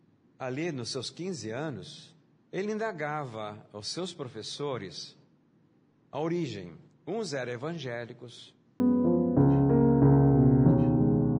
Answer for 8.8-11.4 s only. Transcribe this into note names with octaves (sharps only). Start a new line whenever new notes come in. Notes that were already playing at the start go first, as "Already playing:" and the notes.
Already playing: F#2 G#3 B3
F3
C#2
A#3
C#2
B2
D#2
G#3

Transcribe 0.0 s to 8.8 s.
ali nos seus 15 anos, ele indagava aos seus professores a origem. Uns eram evangélicos,